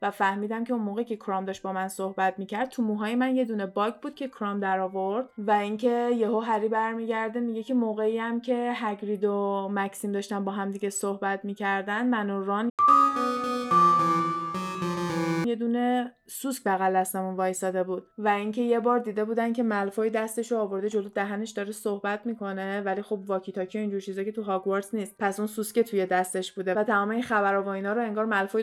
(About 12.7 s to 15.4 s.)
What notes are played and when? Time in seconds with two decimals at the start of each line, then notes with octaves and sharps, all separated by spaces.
12.79 D6
12.88 C#4 D#6
13.16 B3
13.43 B3
13.71 F3 D6
13.99 E3
14.54 F#3
14.82 F3
14.98 F3
15.09 E3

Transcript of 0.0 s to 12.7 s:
و فهمیدم که اون موقع که کرام داشت با من صحبت می‌کرد تو موهای من یه دونه باگ بود که کرام در آورد و اینکه یهو هری برمیگرده میگه که موقعی هم که هگرید و مکسیم داشتن با هم دیگه صحبت می‌کردن من و ران